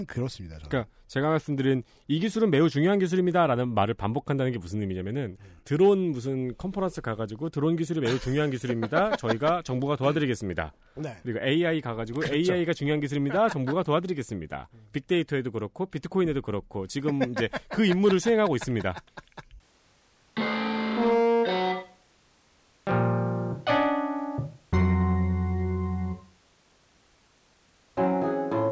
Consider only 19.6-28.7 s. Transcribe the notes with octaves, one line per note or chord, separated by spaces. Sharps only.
A3 C5
A#3
F#3 C5 F#5
A#2 F3 G3
C#4 D4 D5 D#5 F#5
F2 F#3 F#4 C6 A#6
E3 F#3 C4 C#4
E3 G#4 F#5
A2 F4